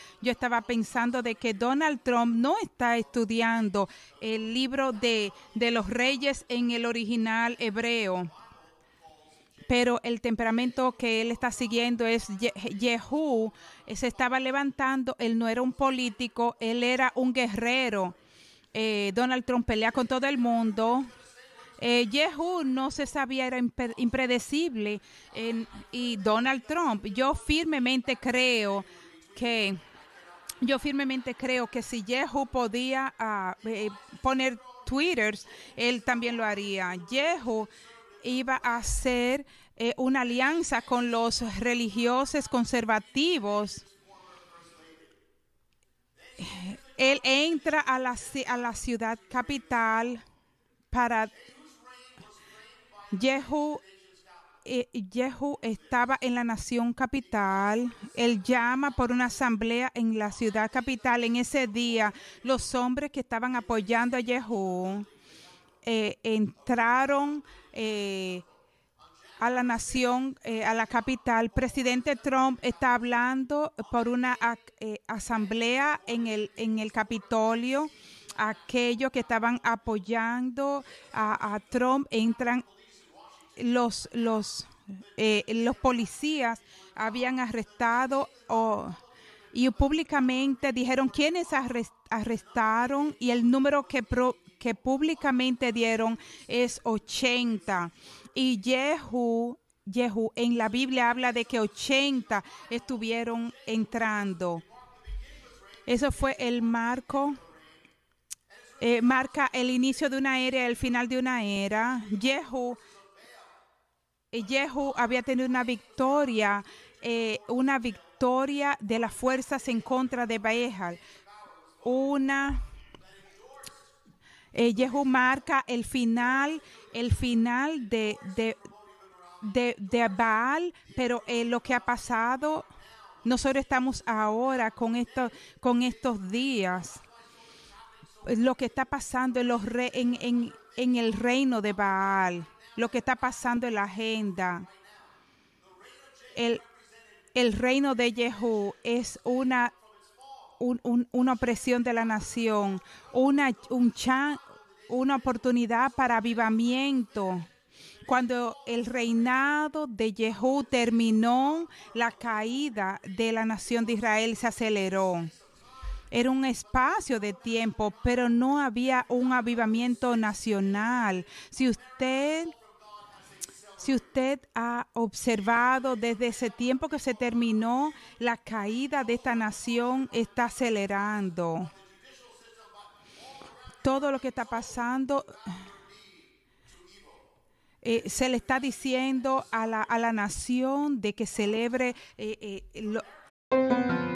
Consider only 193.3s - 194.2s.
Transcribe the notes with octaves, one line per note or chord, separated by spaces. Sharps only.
C4 C5
B3 B4
F3 F4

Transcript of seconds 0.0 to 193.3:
Yo estaba pensando de que Donald Trump no está estudiando el libro de, de los reyes en el original hebreo pero el temperamento que él está siguiendo es Yehú, se estaba levantando, él no era un político, él era un guerrero. Eh, Donald Trump pelea con todo el mundo. Eh, no se sabía, era impredecible. y Donald Trump, yo firmemente creo que yo firmemente creo que si Yehu podía ah, eh, poner twitters, él también lo haría. Yehu iba a hacer eh, una alianza con los religiosos conservativos. Él entra a la, a la ciudad capital para Jehu. Eh, estaba en la nación capital. Él llama por una asamblea en la ciudad capital. En ese día, los hombres que estaban apoyando a Jehu eh, entraron eh, a la nación, eh, a la capital. Presidente Trump está hablando por una asamblea en el, en el Capitolio. Aquellos que estaban apoyando a, Trump entran los, los, los policías habían arrestado y públicamente dijeron quiénes arrestaron y el número que, pro, que públicamente dieron es 80. Y Jehu, Jehu en la Biblia habla de que 80 estuvieron entrando. Eso fue el marco. Eh, marca el inicio de una era, el final de una era. Jehu, Jehu había tenido una victoria, eh, una victoria de las fuerzas en contra de Baal. Una eh, marca el final, el final de, de, de, Baal, pero eh, lo que ha pasado, nosotros estamos ahora con, esto, con estos días, lo que está pasando en, el reino de Baal, lo que está pasando en la agenda. El, el reino de Jehu es una una opresión de la nación, una, un una oportunidad para avivamiento. Cuando el reinado de Jehú terminó, la caída de la nación de Israel se aceleró. Era un espacio de tiempo, pero no había un avivamiento nacional. Si usted si usted ha observado desde ese tiempo que se terminó, la caída de esta nación está acelerando. Todo lo que está pasando eh, se le está diciendo a la, a la nación de que celebre eh, eh,